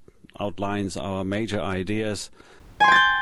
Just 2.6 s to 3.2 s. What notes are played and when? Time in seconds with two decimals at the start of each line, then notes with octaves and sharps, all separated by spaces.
2.80 G#5
2.84 C6
2.88 G5
2.92 A6
2.95 G6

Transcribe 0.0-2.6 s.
outlines our major ideas,